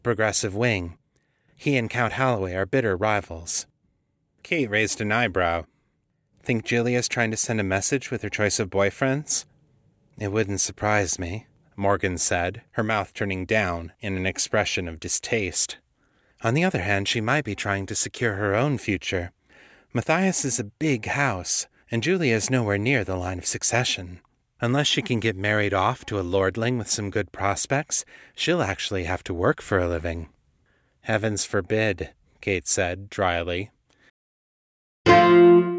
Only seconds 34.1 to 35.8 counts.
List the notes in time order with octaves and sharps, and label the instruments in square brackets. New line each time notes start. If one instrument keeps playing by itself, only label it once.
[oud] F3 A3 F4